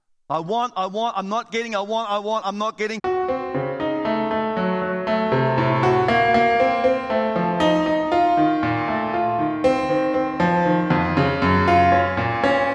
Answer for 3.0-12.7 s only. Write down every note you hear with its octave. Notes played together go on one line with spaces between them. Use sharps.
F#4
C4
C#3
D#4
A3
A3
F#3
F#3
A3
C3
A2
F#4
A#3
A#3
C4
C4
A3
F3
D#4
D#4
F4
D#3
A#2
A3
F4
D#3
C4
D#3
C4
F3
D#3
F2
C#3
F#2
F4
C#4
A#2
C#4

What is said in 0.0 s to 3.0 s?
I want, I want, I'm not getting, I want, I want, I'm not getting.